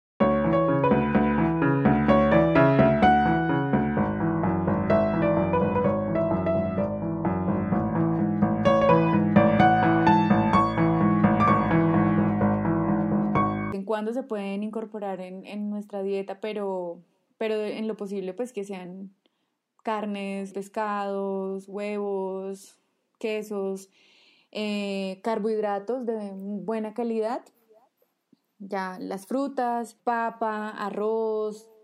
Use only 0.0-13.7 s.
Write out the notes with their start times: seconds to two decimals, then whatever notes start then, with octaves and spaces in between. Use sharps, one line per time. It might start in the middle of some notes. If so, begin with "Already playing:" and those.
0.20 D2 C#5
0.44 E3
0.53 C#5
0.68 C#3
0.84 B4
0.91 D2
1.15 D2
1.38 E3
1.62 C#3
1.85 D2
2.08 D2 C#5
2.31 E3 D5
2.55 C#3 E5
2.79 D2 E5
3.02 D2 F#5
3.26 E3
3.49 C#3
3.73 D2
3.97 G#1
4.20 E3
4.44 F#2
4.67 G#1
4.90 G#1 E5
5.13 E3
5.22 D5
5.37 F#2
5.53 B4
5.61 G#1
5.75 B4
5.84 G#1 C#5
6.08 E3
6.15 E5
6.31 F#2
6.46 E5
6.55 G#1
6.77 G#1 D5
7.02 E3
7.25 F#2
7.48 G#1
7.72 A1
7.95 E3
8.19 G#2
8.42 A1
8.65 A1 C#5
8.81 C#5
8.89 E3 B4
9.13 G#2
9.36 A1 D5
9.59 A1 F#5
9.83 E3
10.07 G#2 A5
10.30 A1
10.53 A1 C#6
10.77 E3
11.01 G#2
11.24 A1
11.40 D6
11.48 G#1 C#6
11.71 E3
11.94 G#2
12.18 G#1
12.41 G#1
12.65 E3
12.88 G#2
13.12 G#1
13.35 G#1 C#6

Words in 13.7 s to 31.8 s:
en cuando se pueden incorporar en, nuestra dieta, pero, pero en lo posible pues que sean carnes, pescados, huevos, quesos, eh, carbohidratos de buena calidad, ya las frutas, papa, arroz,